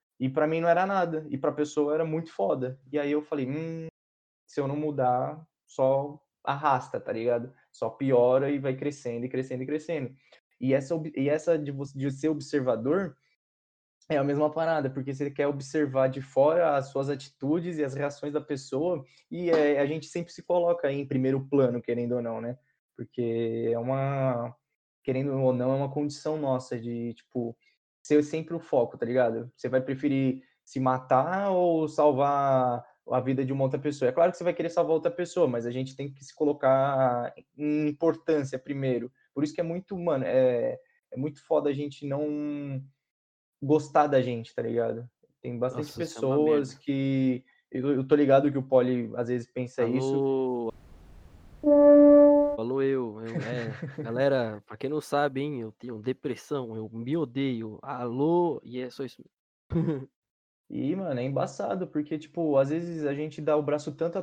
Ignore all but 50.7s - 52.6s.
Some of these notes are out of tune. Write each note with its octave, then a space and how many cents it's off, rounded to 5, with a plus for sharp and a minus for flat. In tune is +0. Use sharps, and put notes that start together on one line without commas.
D4 -20